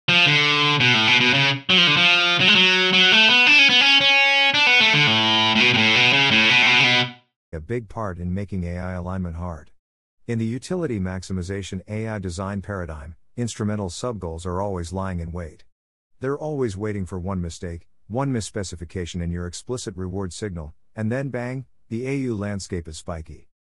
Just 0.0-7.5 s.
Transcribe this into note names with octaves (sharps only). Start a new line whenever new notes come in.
F3
D3
B2
A2
B2
B2
C#3
F#3
F3
D3
F3
F#3
G#3
F#3
F#3
A3
B3
D4
C#4
B3
C#4
C#4
D4
B3
A3
D3
A2
A2
B2
B2
A2
B2
C#3
A2
B2
A2
B2
C#3
B2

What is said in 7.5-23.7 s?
a big part in making AI alignment hard. In the utility maximization AI design paradigm, instrumental subgoals are always lying in wait. They're always waiting for one mistake, one misspecification in your explicit reward signal, and then bang, the AU landscape is spiky.